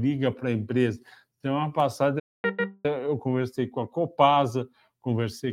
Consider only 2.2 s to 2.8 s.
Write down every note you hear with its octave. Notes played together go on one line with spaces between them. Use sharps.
G3 A#4
G3 A#4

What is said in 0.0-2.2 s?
liga para a empresa, semana passada